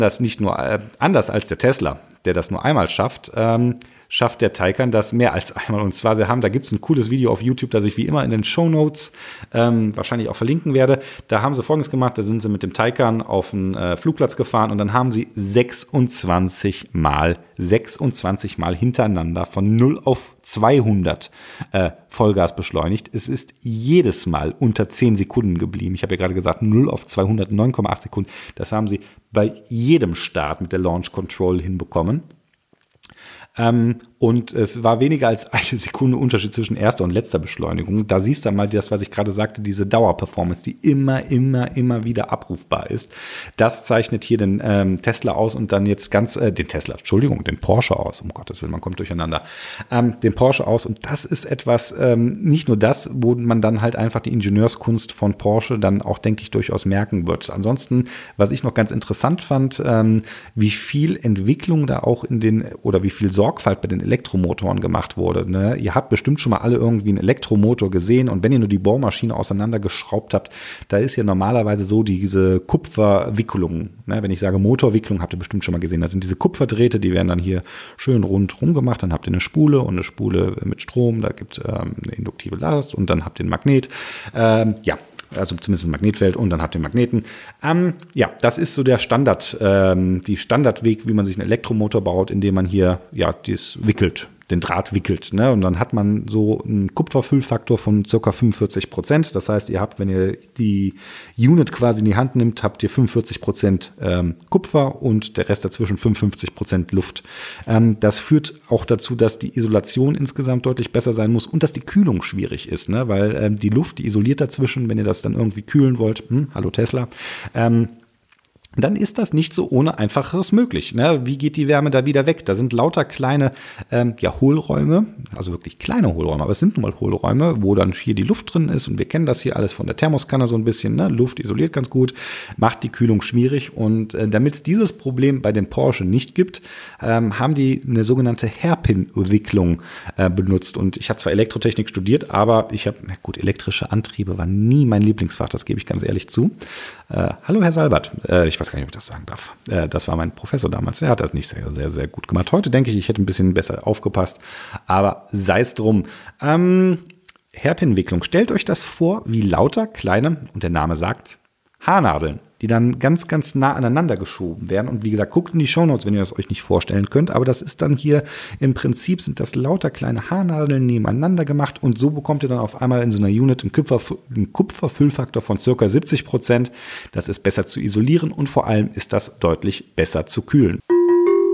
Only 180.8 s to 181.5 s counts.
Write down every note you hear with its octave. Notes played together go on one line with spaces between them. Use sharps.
F4
F4
G4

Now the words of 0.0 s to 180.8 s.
das nicht nur äh, anders als der Tesla, der das nur einmal schafft. Ähm, schafft der Taycan das mehr als einmal. Und zwar, sie haben, da gibt es ein cooles Video auf YouTube, das ich wie immer in den Show Notes ähm, wahrscheinlich auch verlinken werde. Da haben sie folgendes gemacht, da sind sie mit dem Taycan auf den äh, Flugplatz gefahren und dann haben sie 26 Mal, 26 Mal hintereinander von 0 auf 200 äh, Vollgas beschleunigt. Es ist jedes Mal unter 10 Sekunden geblieben. Ich habe ja gerade gesagt, 0 auf 200, 9,8 Sekunden. Das haben sie bei jedem Start mit der Launch Control hinbekommen. Ähm, und es war weniger als eine Sekunde Unterschied zwischen erster und letzter Beschleunigung. Da siehst du mal das, was ich gerade sagte, diese Dauerperformance, die immer, immer, immer wieder abrufbar ist. Das zeichnet hier den ähm, Tesla aus und dann jetzt ganz, äh, den Tesla, Entschuldigung, den Porsche aus, um Gottes Willen, man kommt durcheinander. Ähm, den Porsche aus und das ist etwas, ähm, nicht nur das, wo man dann halt einfach die Ingenieurskunst von Porsche dann auch, denke ich, durchaus merken wird. Ansonsten, was ich noch ganz interessant fand, ähm, wie viel Entwicklung da auch in den, oder wie viel Sorgfalt bei den Elektromotoren gemacht wurde. Ne? Ihr habt bestimmt schon mal alle irgendwie einen Elektromotor gesehen und wenn ihr nur die Bohrmaschine auseinandergeschraubt habt, da ist ja normalerweise so diese Kupferwicklung. Ne? Wenn ich sage Motorwicklung, habt ihr bestimmt schon mal gesehen. Das sind diese Kupferdrähte, die werden dann hier schön rundherum gemacht. Dann habt ihr eine Spule und eine Spule mit Strom. Da gibt es ähm, eine induktive Last und dann habt ihr ein Magnet. Ähm, ja, also zumindest ein Magnetfeld und dann habt ihr Magneten. Ähm, ja, das ist so der Standard, ähm, die Standardweg, wie man sich einen Elektromotor baut, indem man hier ja dies wickelt. Den Draht wickelt. Ne? Und dann hat man so einen Kupferfüllfaktor von circa 45 Prozent. Das heißt, ihr habt, wenn ihr die Unit quasi in die Hand nimmt, habt ihr 45 Prozent ähm, Kupfer und der Rest dazwischen 55 Prozent Luft. Ähm, das führt auch dazu, dass die Isolation insgesamt deutlich besser sein muss und dass die Kühlung schwierig ist, ne? weil ähm, die Luft, die isoliert dazwischen, wenn ihr das dann irgendwie kühlen wollt, hm, hallo Tesla, ähm, dann ist das nicht so ohne einfacheres möglich. Ne? Wie geht die Wärme da wieder weg? Da sind lauter kleine ähm, ja, Hohlräume, also wirklich kleine Hohlräume, aber es sind nun mal Hohlräume, wo dann hier die Luft drin ist und wir kennen das hier alles von der Thermoskanne so ein bisschen. Ne? Luft isoliert ganz gut, macht die Kühlung schwierig und äh, damit es dieses Problem bei den Porsche nicht gibt, ähm, haben die eine sogenannte Hairpin-Wicklung äh, benutzt und ich habe zwar Elektrotechnik studiert, aber ich habe, gut, elektrische Antriebe war nie mein Lieblingsfach, das gebe ich ganz ehrlich zu. Äh, hallo Herr Salbert, äh, ich weiß gar nicht, ob ich das sagen darf. Äh, das war mein Professor damals. Der hat das nicht sehr, sehr, sehr gut gemacht. Heute denke ich, ich hätte ein bisschen besser aufgepasst. Aber sei es drum. Ähm, Hairpin-Wicklung. Stellt euch das vor, wie lauter kleine, und der Name sagt's, Haarnadeln die dann ganz, ganz nah aneinander geschoben werden. Und wie gesagt, guckt in die Shownotes, wenn ihr das euch nicht vorstellen könnt. Aber das ist dann hier im Prinzip sind das lauter kleine Haarnadeln nebeneinander gemacht und so bekommt ihr dann auf einmal in so einer Unit einen, Kupfer, einen Kupferfüllfaktor von circa 70 Prozent. Das ist besser zu isolieren und vor allem ist das deutlich besser zu kühlen.